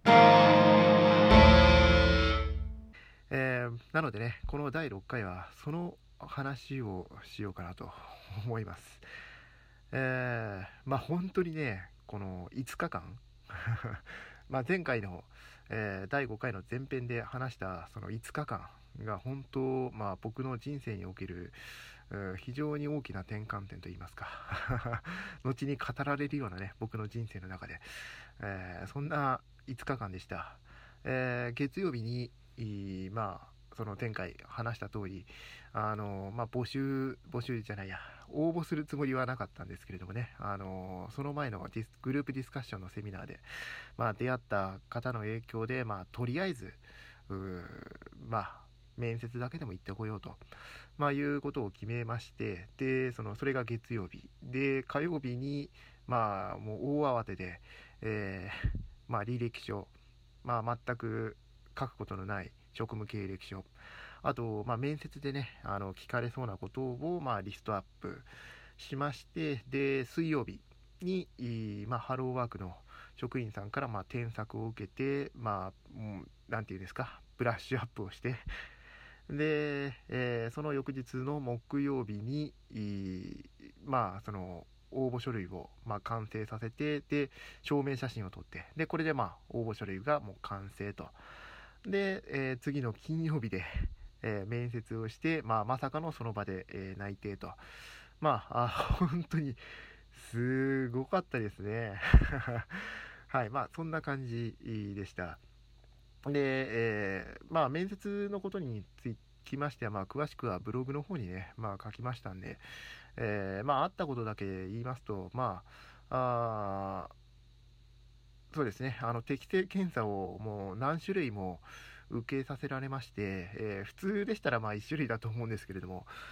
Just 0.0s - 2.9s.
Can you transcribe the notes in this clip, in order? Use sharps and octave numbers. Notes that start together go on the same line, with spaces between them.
G#2 D#3 F3 A#3 F5
A#1 D#2 A3 A4 C#5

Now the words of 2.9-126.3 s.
えー、なのでね、この第6回はその話をしようかなと 思います。えー、まあ本当にね、この5日間 まあ前回の、えー、第5回の前編で話したその5日間 が本当、まあ僕の人生における、非常に大きな転換点といいますか後に語られるようなね、僕の人生の中で、えー、そんな5日間でした。え、月曜日に、まあ、その前回話した通り、あの、まあ、募集、募集じゃないや、応募するつもりはなかったんですけれどもね、あの、その前のディスグループディスカッションのセミナーで、まあ、出会った方の影響で、まあ、とりあえず、まあ、面接だけでも行ってこようと、まあ、いうことを決めまして、で、その、それが月曜日。で、火曜日に、まあ、もう大慌てで、えー、まあ、履歴書、まあ、全く書くことのない職務経歴書、あと、まあ、面接でね、あの、聞かれそうなことを、まあ、リストアップしまして、で、水曜日に、まあ、ハローワークの職員さんから、まあ、添削を受けて、まあ、なんていうんですか、ブラッシュアップをして、で、えー、その翌日の木曜日に、まあ、その、応募書類を、まあ、完成させて、で、証明写真を撮って、で、これで、まあ、応募書類がもう完成と。で、えー、次の金曜日で、えー、面接をして、まあ、まさかのその場で、え、内定と。まあ、あ本当に、すごかったですね。はい、まあ、そんな感じでした。で、えー、まあ、面接のことにつきましては、まあ、詳しくはブログの方にね、まあ、書きましたんで、えー、まあ、あったことだけ言いますと、まあ、あそうですね、あの、適正検査をもう何種類も 受けさせられまして、えー、普通でしたらまあ1種類だと思うんですけれども、